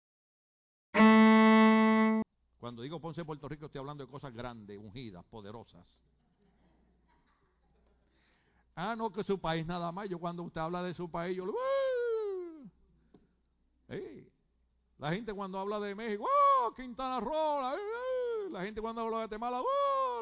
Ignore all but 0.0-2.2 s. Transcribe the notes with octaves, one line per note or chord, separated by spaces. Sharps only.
A3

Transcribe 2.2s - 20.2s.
Cuando digo Ponce, Puerto Rico, estoy hablando de cosas grandes, ungidas, poderosas. Ah, no, que su país nada más. Yo cuando usted habla de su país, yo lo... La gente cuando habla de México, ¡oh! Quintana Roo, la gente cuando habla de Guatemala, ¡oh!